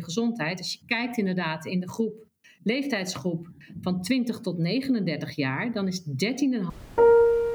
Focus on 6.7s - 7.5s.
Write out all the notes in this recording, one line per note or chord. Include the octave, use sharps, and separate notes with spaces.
A#4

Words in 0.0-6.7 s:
gezondheid. Als je kijkt inderdaad in de groep, leeftijdsgroep van 20 tot 39 jaar, dan is 13,5%